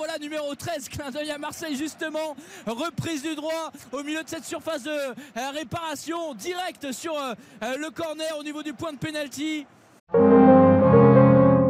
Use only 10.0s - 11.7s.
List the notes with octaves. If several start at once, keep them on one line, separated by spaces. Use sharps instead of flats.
G2 F3 G#3 C4 A#4 C#5
A#4
C5
F2 C3 F3 G#3 C#4 C5
A#4 C#5
A#4
C5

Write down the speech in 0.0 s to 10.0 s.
Voilà, numéro 13, clin d'œil à Marseille, justement. Reprise du droit au milieu de cette surface de euh, réparation, direct sur le corner au niveau du point de pénalty.